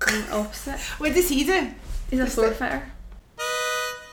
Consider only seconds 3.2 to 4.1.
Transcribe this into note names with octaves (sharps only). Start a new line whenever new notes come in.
B4 D#5